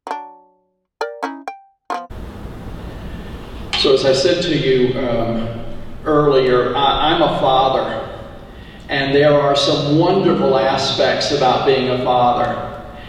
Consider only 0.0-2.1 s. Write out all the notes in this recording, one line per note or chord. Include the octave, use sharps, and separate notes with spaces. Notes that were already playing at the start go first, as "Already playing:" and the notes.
F#3 D4
A#4 D5 G5
C#4 D#4 E4
G5
F3 B3 F4